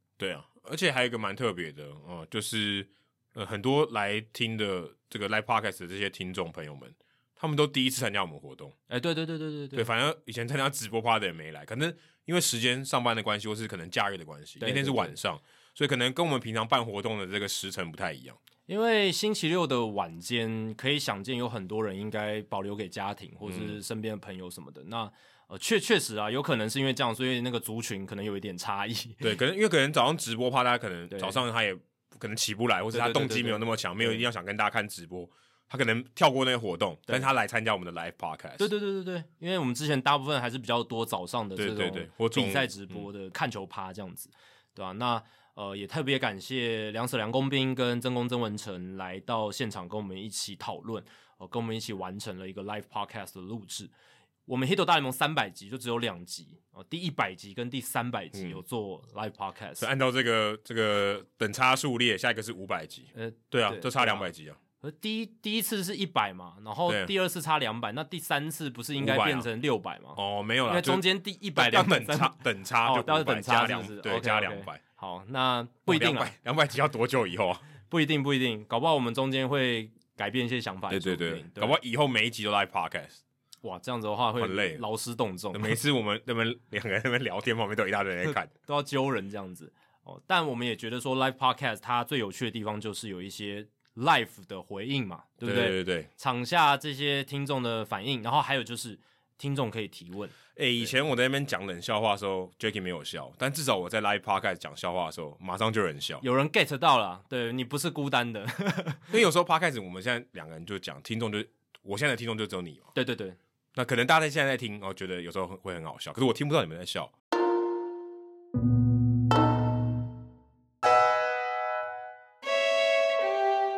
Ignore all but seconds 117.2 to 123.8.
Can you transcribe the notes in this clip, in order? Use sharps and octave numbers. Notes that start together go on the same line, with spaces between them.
F4 A#4
C#2 A#2 B3
D#4 A4
B4 D#5 F#5 G#5 E6
C#5 E5
G4